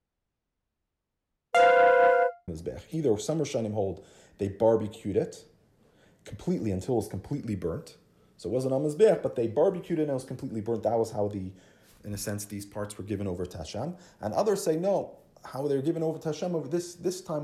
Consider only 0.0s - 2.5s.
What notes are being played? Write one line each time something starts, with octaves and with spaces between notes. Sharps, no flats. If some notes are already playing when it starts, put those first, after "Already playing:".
B4 C5 F5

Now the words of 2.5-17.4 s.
a Mizbeach. Either some Rishonim hold they barbecued it completely until it was completely burnt. So it wasn't on Mizbeach, but they barbecued it and it was completely burnt. That was how the, in a sense, these parts were given over to Hashem. And others say, no, how they were given over to Hashem over this, this time